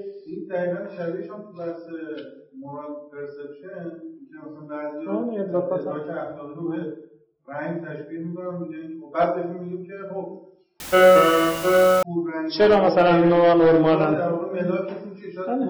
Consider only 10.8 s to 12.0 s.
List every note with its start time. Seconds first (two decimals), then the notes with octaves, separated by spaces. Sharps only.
10.93 F#3
11.15 E3
11.64 F#3